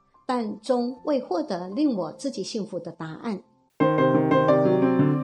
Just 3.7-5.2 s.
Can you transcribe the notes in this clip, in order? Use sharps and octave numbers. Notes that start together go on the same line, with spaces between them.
D#3 C5
C3 C5
D#3
D#3 C5
C3 D5
F#3
C4
D3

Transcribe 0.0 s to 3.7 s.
但终未获得令我自己幸福的答案。